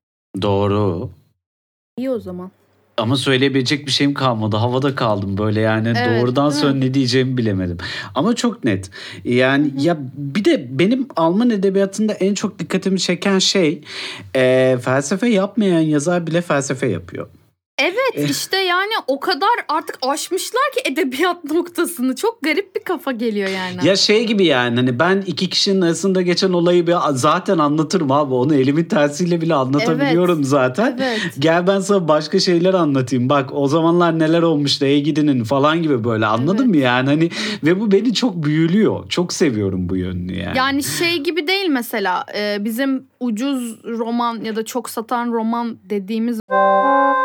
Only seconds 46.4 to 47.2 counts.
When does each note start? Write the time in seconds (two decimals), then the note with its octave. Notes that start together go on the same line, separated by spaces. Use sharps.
46.51 G3 C5
46.83 C#4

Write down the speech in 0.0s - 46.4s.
Doğru. İyi o zaman. Ama söyleyebilecek bir şeyim kalmadı. Havada kaldım böyle yani Evet, doğrudan sonra ne diyeceğimi bilemedim. Ama çok net. Yani ya bir de benim Alman edebiyatında en çok dikkatimi çeken şey e, felsefe yapmayan yazar bile felsefe yapıyor. Evet işte yani o kadar artık aşmışlar ki edebiyat noktasını. Çok garip bir kafa geliyor yani. Ya şey gibi yani hani ben iki kişinin arasında geçen olayı bir zaten anlatırım abi. Onu elimin tersiyle bile anlatabiliyorum Evet. zaten. Evet. Gel ben sana başka şeyler anlatayım. Bak o zamanlar neler olmuştu ey gidinin falan gibi böyle anladın Evet. mı yani? Hani ve bu beni çok büyülüyor. Çok seviyorum bu yönünü yani. Yani şey gibi değil mesela e, bizim ucuz roman ya da çok satan roman dediğimiz